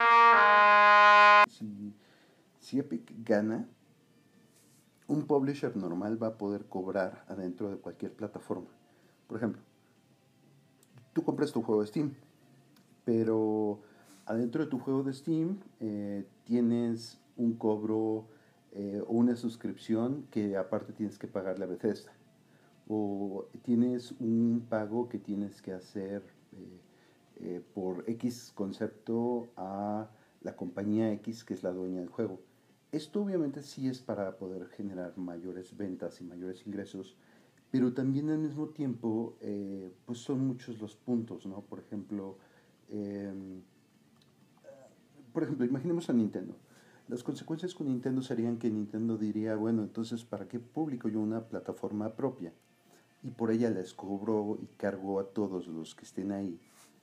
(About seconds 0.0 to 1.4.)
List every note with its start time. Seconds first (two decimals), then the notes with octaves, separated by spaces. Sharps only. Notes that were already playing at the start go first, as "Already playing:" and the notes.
Already playing: A#3
0.33 G#3